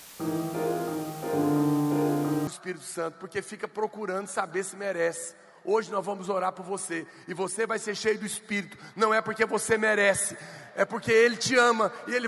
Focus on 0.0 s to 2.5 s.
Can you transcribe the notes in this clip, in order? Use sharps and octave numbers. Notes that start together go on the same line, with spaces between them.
D#3 E3
G#3 C4 F4 A#4
D#3
G#3 C4 F4 A#4
D3
D#3
G#3 C4 F4 A#4
D#3